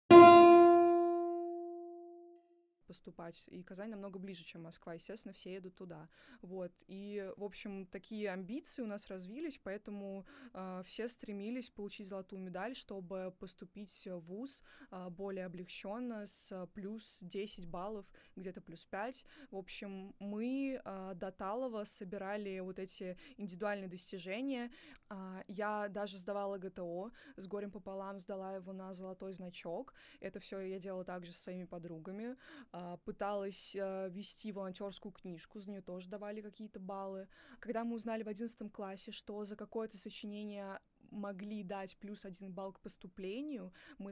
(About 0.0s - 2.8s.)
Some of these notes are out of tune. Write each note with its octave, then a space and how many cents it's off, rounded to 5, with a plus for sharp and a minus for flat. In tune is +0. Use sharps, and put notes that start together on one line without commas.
F4 -20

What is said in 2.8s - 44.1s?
поступать. И Казань намного ближе, чем Москва. Естественно, все едут туда. Вот. И, в общем, такие амбиции у нас развились, поэтому э, все стремились получить золотую медаль, чтобы поступить в ВУЗ э, более облегченно, с плюс 10 баллов, где-то плюс 5. В общем, мы э, до Талова собирали вот эти индивидуальные достижения. Э, я даже сдавала ГТО, с горем пополам сдала его на золотой значок. Это все я делала также с своими подругами, а, пыталась а, вести волонтерскую книжку, за нее тоже давали какие-то баллы. Когда мы узнали в одиннадцатом классе, что за какое-то сочинение могли дать плюс один балл к поступлению. Мы